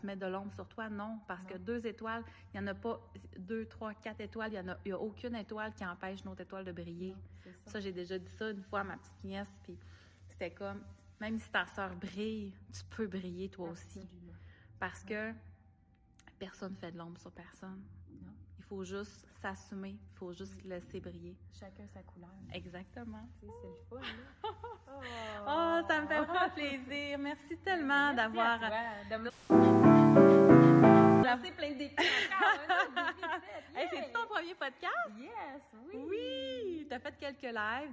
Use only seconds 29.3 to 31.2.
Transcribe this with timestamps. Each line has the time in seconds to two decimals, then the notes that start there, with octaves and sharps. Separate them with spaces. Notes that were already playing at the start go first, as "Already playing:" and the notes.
29.50 A2 F#3 B3 E4 G4
29.83 D3 A3 E4
30.15 G3 C#4 E4 G4
30.49 C#3 E3 B3
30.82 A2 E3 A3 E4 G4